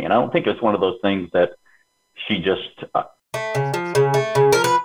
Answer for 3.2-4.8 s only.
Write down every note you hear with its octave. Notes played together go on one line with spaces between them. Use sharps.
A3
C#3
F3
C#3
A3
C#3
F3 A#4
B4